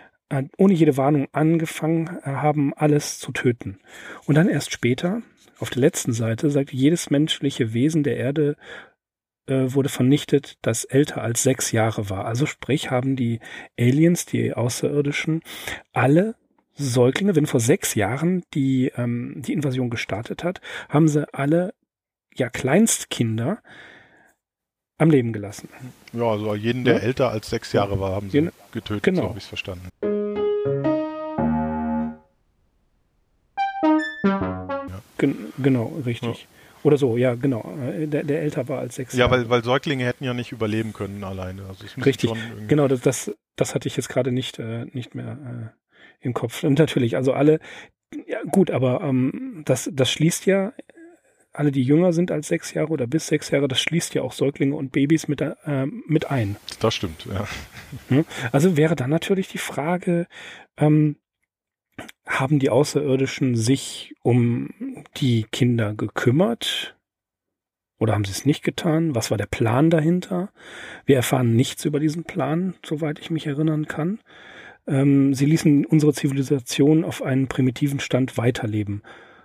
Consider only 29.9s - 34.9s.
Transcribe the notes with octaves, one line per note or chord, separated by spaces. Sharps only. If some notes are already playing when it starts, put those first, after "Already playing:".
G#3
G#4
C#3
D#4
D#2
G5
D#4
A6
G3
F#2
C#4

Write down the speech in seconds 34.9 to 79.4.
Ja. Gen genau, richtig. Ja. Oder so, ja, genau. Der, der älter war als sechs ja, Jahre. Ja, weil, weil Säuglinge hätten ja nicht überleben können alleine. Also Richtig, genau, das, das, das hatte ich jetzt gerade nicht, äh, nicht mehr äh, im Kopf. Und natürlich, also alle, ja gut, aber ähm, das, das schließt ja alle, die jünger sind als sechs Jahre oder bis sechs Jahre, das schließt ja auch Säuglinge und Babys mit, äh, mit ein. Das stimmt, ja. Hm? Also wäre dann natürlich die Frage, ähm, haben die Außerirdischen sich um die Kinder gekümmert? Oder haben sie es nicht getan? Was war der Plan dahinter? Wir erfahren nichts über diesen Plan, soweit ich mich erinnern kann. Ähm, sie ließen unsere Zivilisation auf einen primitiven Stand weiterleben.